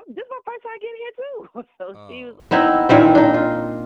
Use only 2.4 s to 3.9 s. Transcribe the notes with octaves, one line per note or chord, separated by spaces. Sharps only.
B3 C4 D#4 E4
A#2 D#3 E3 C4
D4 D#4
F4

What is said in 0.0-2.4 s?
I'm, this is my first time getting here too. So oh. she was oh.